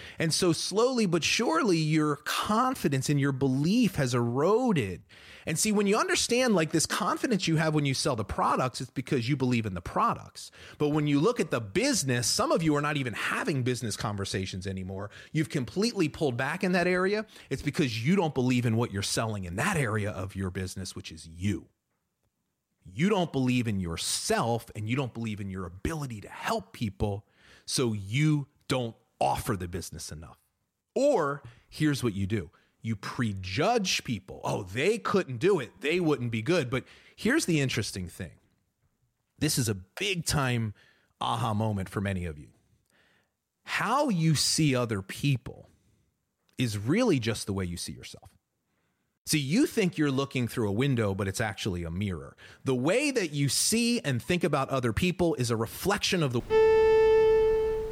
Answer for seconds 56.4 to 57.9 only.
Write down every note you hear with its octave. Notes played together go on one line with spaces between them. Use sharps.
A4